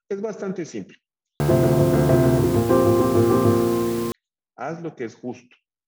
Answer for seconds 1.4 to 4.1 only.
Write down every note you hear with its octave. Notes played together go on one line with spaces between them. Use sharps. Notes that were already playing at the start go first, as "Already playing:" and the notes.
Already playing: D2
C3 F3
D2
C3 F3
D2
C3 F3
D2
C3
F3
A#2
F3 C4 G4
A#2
F3 C4 G4
A#2
F3 C4 G4
A#2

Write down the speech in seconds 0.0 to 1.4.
Es bastante simple.